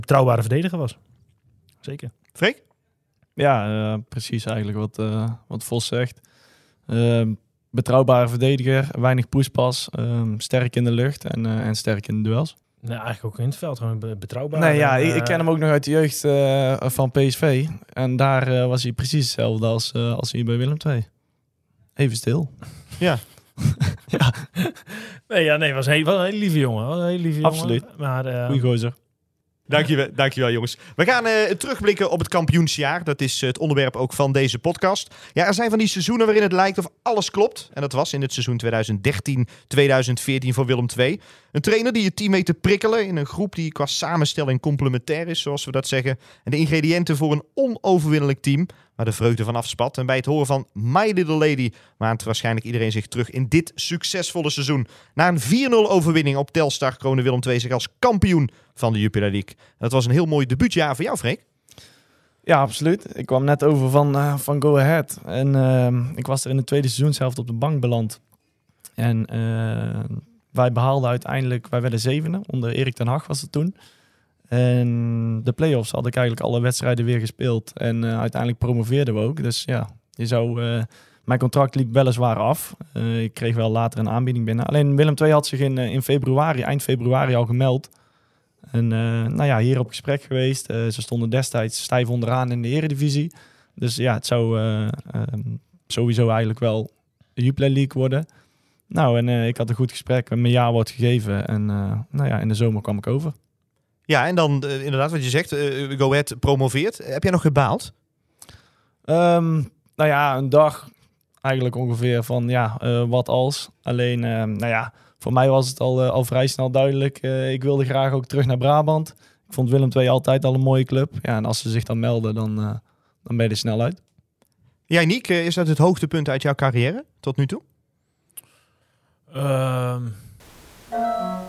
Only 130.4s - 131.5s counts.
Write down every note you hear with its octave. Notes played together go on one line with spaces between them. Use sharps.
A3 A#3 C#5 F5
E5
F#3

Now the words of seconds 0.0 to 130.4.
betrouwbare verdediger was. Zeker. Freek? Ja, eh, precies eigenlijk wat, eh, wat Vos zegt. Ehm, betrouwbare verdediger, weinig poespas, ehm, sterk in de lucht en, eh, en sterk in de duels. Nee, eigenlijk ook in het veld, gewoon be- betrouwbaar. Nee, ja, En, ik, ik ken hem ook nog uit de jeugd eh, van PSV. En daar eh, was hij precies hetzelfde als, eh, als hier bij Willem II. Even stil. Ja. Nee, ja, nee, was een, was een hele lieve jongen. Was een hele lieve jongen. Absoluut. Maar eh, Goeie gozer. Dankjewel, dankjewel jongens. We gaan eh, terugblikken op het kampioensjaar. Dat is het onderwerp ook van deze podcast. Ja, er zijn van die seizoenen waarin het lijkt of alles klopt. En dat was in het seizoen 2013-2014 voor Willem II. Een trainer die je team weet te prikkelen in een groep die qua samenstelling complementair is, zoals we dat zeggen. En de ingrediënten voor een onoverwinnelijk team waar de vreugde van afspat. En bij het horen van My Little Lady maakt waarschijnlijk iedereen zich terug in dit succesvolle seizoen. Na een 4-0 overwinning op Telstar kroonde Willem II zich als kampioen van de Jupiler League. Dat was een heel mooi debuutjaar voor jou, Freek. Ja, absoluut. Ik kwam net over van, eh, van Go Ahead. En ehm, ik was er in de tweede seizoenshelft op de bank beland. En eh, wij behaalden uiteindelijk, wij werden zevende. Onder Erik ten Hag was het toen. En de play-offs had ik eigenlijk alle wedstrijden weer gespeeld. En eh, uiteindelijk promoveerden we ook. Dus ja, je zou... eh, mijn contract liep weliswaar af. Eh, ik kreeg wel later een aanbieding binnen. Alleen Willem II had zich in, in februari, eind februari al gemeld. En nou ja, hier op gesprek geweest. Ze stonden destijds stijf onderaan in de eredivisie. Dus ja, het zou eh, ehm, sowieso eigenlijk wel de Jupiler League worden. Nou, en eh, ik had een goed gesprek. Mijn jaar wordt gegeven. En eh, nou ja, in de zomer kwam ik over. Ja, en dan eh, inderdaad wat je zegt, Go Ahead promoveert. Heb jij nog gebaald? Ehm, nou ja, een dag eigenlijk ongeveer van ja, wat als. Alleen, ehm, nou ja, voor mij was het al, al vrij snel duidelijk. Ik wilde graag ook terug naar Brabant. Ik vond Willem II altijd al een mooie club. Ja, en als ze zich dan melden, dan, dan ben je er snel uit. Jij, Niek, is dat het hoogtepunt uit jouw carrière tot nu toe? Ehm,